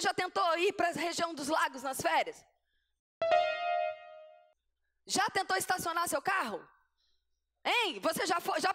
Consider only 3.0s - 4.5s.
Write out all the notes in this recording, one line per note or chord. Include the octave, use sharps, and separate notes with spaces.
E5
D#5 F5